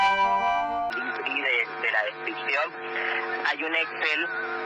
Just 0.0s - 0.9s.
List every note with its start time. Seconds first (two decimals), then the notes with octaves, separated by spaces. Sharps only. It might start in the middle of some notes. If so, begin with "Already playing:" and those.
Already playing: G5 B5
0.09 G3
0.23 A#3
0.38 A#3
0.54 D4
0.69 A#3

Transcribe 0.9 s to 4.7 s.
link de, de la descripción, hay un Excel